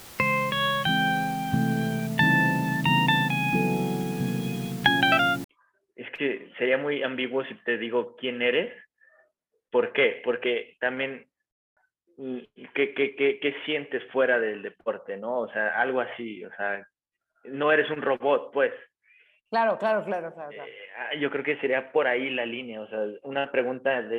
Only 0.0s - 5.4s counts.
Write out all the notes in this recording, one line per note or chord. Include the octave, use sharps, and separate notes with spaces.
C#3 E3 G#3 C5
C#5
E3 G#3 C4 G5
C3 E3 A3
C#3 E3 G3 C4 D#4 A5
C#3 E3 G3 B3 A#5
A5
G#5
F#3 B3 E4 A4
C3 D#3 F#3 A#3 D4
A#2 F#3 A#3 C#4 F4 G#5
G5
E5
F5